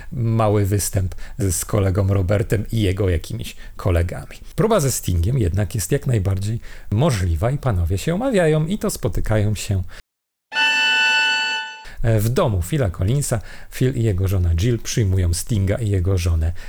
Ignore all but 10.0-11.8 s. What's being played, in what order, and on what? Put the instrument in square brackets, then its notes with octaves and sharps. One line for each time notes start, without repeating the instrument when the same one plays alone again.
[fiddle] A5 F#6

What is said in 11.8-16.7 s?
e, w domu Phila Collinsa. Phil i jego żona Jill przyjmują Stinga i jego żonę